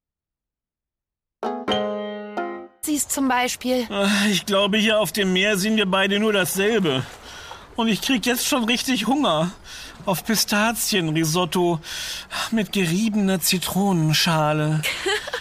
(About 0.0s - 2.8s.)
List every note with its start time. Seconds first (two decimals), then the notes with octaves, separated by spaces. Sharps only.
1.43 A3 B3 G#4
1.68 G#3 A4 C5 F#5 G7
2.37 C4 F4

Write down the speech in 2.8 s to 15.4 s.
siehst zum Beispiel. Ich glaube, hier auf dem Meer sehen wir beide nur dasselbe. Und ich krieg jetzt schon richtig Hunger. Auf Pistazienrisotto mit geriebener Zitronenschale.